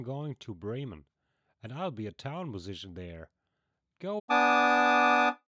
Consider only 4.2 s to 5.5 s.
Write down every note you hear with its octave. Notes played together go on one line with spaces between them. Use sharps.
B3 D4 G#5 A5 D6 D#6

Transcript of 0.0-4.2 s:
going to Bremen, and I'll be a town musician there. Go